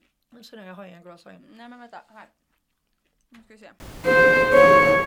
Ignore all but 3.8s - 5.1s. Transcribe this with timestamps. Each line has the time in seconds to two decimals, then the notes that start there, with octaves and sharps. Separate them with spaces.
4.06 C5
4.54 C#5